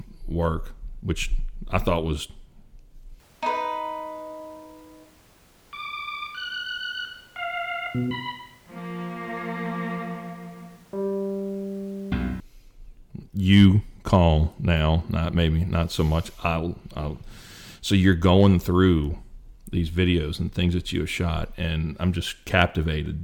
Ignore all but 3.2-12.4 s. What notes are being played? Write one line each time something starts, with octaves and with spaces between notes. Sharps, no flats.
D#4 B4
D6
F#6
F5
B2
B5
F3 A#3
G3
B1 F2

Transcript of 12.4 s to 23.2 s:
you call now, not maybe not so much. I'll, I'll so you're going through these videos and things that you have shot, and I'm just captivated.